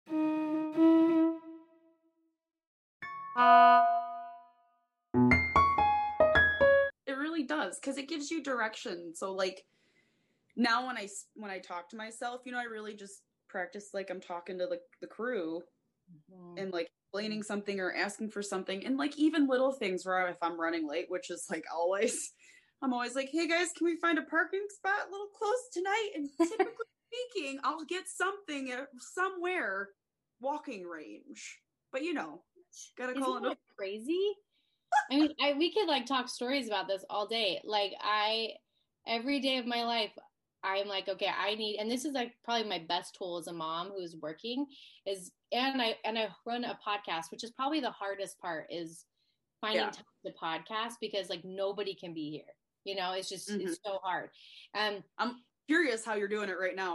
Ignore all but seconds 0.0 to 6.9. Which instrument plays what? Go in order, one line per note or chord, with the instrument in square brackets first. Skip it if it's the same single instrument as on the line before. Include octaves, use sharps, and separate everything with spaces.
[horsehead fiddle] D#4
E4
[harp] C#6 A6 C#7
[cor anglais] B3 [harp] F5 C6 D#6
[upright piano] B2
C7
C#6
G#5
D#5
G#6
C#5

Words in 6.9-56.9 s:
It really does cuz it gives you direction. So like now when I when I talk to myself, you know, I really just practice like I'm talking to the the crew mm-hmm. and like explaining something or asking for something and like even little things where if I'm running late, which is like always I'm always like, "Hey guys, can we find a parking spot a little close tonight?" And typically speaking, I'll get something somewhere walking range. But you know, gotta Isn't call it crazy. I mean, I, we could like talk stories about this all day. Like I, every day of my life, I'm like, okay, I need, and this is like probably my best tool as a mom who's working is, and I and I run a podcast, which is probably the hardest part is finding yeah. time to podcast because like nobody can be here. You know, it's just mm-hmm. it's so hard. And I'm curious how you're doing it right now.